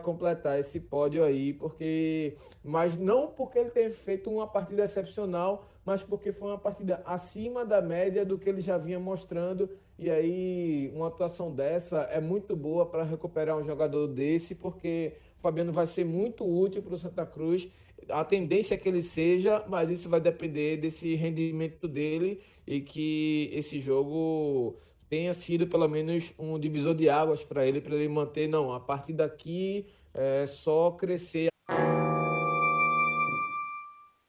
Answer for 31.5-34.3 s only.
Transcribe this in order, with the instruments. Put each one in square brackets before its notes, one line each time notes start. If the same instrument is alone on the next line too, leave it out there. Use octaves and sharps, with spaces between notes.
[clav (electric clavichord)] D#2 E3 F#3 [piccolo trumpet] D6